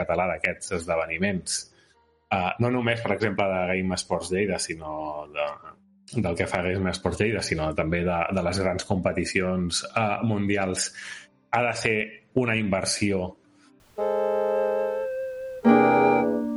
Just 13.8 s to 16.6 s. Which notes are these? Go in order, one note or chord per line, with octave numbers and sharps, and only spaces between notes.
G#3 A4 C5
E2 C3 A#3 D4 G#4 A#4 G5